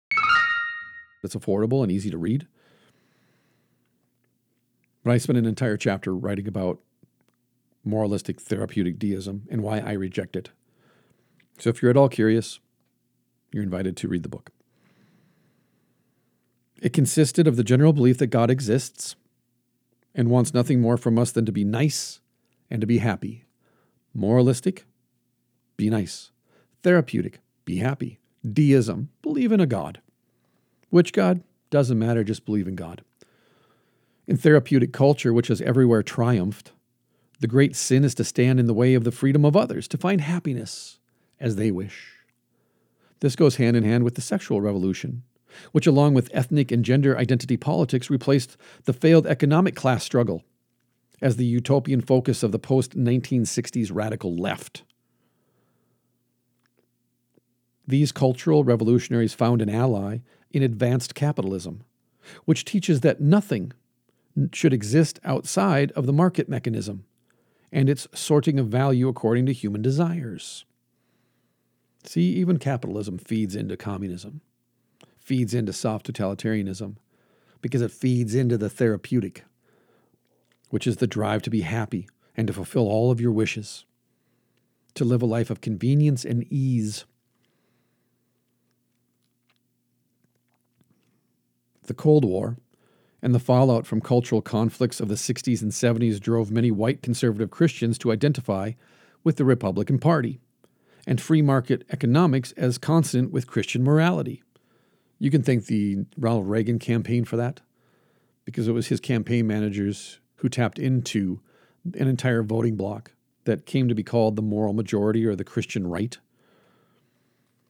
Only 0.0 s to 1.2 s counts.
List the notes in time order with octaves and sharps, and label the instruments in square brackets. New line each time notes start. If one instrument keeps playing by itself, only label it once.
[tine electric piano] C#7
E6
D#6
F6
A#6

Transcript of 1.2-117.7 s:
it's affordable and easy to read. But I spent an entire chapter writing about moralistic therapeutic deism and why I reject it. So if you're at all curious, you're invited to read the book. It consisted of the general belief that God exists and wants nothing more from us than to be nice and to be happy. Moralistic, be nice. Therapeutic, be happy. Deism, believe in a God. Which God? Doesn't matter, just believe in God. In therapeutic culture, which has everywhere triumphed, the great sin is to stand in the way of the freedom of others, to find happiness as they wish. This goes hand in hand with the sexual revolution, which, along with ethnic and gender identity politics, replaced the failed economic class struggle as the utopian focus of the post 1960s radical left. These cultural revolutionaries found an ally in advanced capitalism, which teaches that nothing should exist outside of the market mechanism and its sorting of value according to human desires. See, even capitalism feeds into communism, feeds into soft totalitarianism, because it feeds into the therapeutic, which is the drive to be happy and to fulfill all of your wishes, to live a life of convenience and ease. The Cold War and the fallout from cultural conflicts of the 60s and 70s drove many white conservative Christians to identify with the Republican Party and free market economics as consonant with Christian morality. You can thank the Ronald Reagan campaign for that, because it was his campaign managers who tapped into an entire voting bloc that came to be called the moral majority or the Christian right.